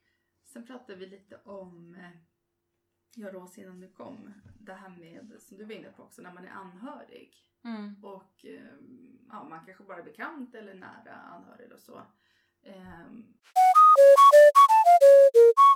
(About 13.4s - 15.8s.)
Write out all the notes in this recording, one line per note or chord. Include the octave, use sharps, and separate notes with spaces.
F#5
D#6
C#5
C#6
D5
C#6
A5
F5
C#5
A#4
C#6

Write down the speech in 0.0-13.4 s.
Sen pratade vi lite om, eh, ja då innan du kom, det här med, som du var inne på också, när man är anhörig. Mm. Och eh, ja, man kanske bara är bekant eller nära anhörig och så. Eh,